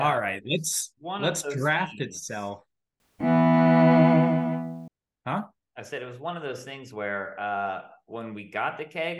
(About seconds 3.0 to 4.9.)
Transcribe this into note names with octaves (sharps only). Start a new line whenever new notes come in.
E3 B3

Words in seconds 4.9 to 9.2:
Huh? I said it was one of those things where uh, when we got the keg,